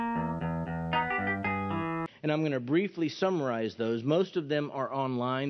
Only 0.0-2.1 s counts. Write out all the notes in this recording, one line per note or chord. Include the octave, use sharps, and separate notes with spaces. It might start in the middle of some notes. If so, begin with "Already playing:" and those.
Already playing: A#3
E2
E2
E2
B3 D#4
G4
G2
G4
G2 G#4
E3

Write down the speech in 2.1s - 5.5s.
And I'm going to briefly summarize those. Most of them are online.